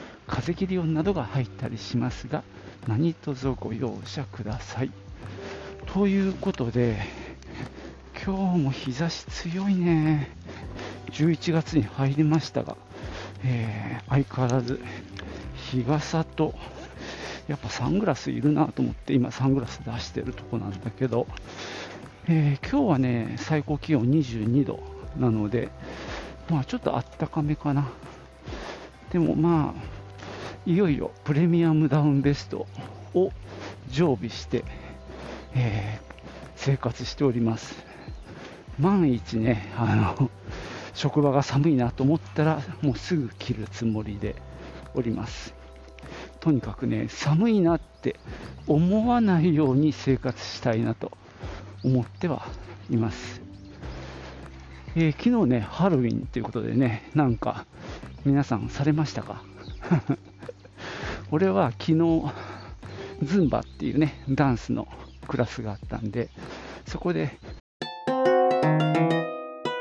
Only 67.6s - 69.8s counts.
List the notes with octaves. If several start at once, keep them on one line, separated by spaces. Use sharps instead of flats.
A5
C4
F#4
E5
D#3
F5
E3
D#5
B4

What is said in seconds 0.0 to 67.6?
風切り音などが入ったりしますが、何卒ご容赦ください。ということで、今日も日差し強いね。11月に入りましたが、えー相変わらず日傘と、やっぱサングラスいるなと思って今サングラス出してるとこなんだけど、えー今日はね、最高気温22度 なので、まあちょっとあったかめかな。でもまあ、いよいよプレミアムダウンベストを常備して、えー生活しております。万一ね、あの、職場が寒いなと思ったら、もうすぐ着るつもりでおります。とにかくね、寒いなって思わないように生活したいなと思ってはいます。えー昨日ね、ハロウィンということでね、なんか皆さんされましたか？俺は昨日、ズンバっていうね、ダンスのクラスがあったんで、そこで